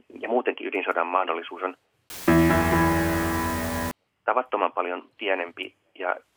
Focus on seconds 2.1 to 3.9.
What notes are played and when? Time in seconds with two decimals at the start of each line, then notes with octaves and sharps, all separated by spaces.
2.28 E2 E3 E4
2.50 F#1 E3 E4
2.72 E3 E4